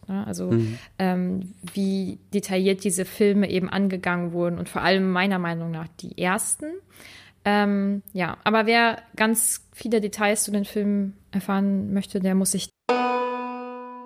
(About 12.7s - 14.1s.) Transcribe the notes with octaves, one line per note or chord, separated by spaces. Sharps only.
B3